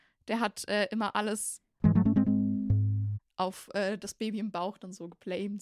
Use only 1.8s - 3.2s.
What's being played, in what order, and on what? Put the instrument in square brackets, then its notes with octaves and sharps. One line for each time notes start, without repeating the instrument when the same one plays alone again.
[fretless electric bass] G#2 E3 G#3
F#3 A3
A3 C#4
G#3 C4
G#3 C4
G#2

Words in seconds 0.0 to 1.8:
der hat äh, immer alles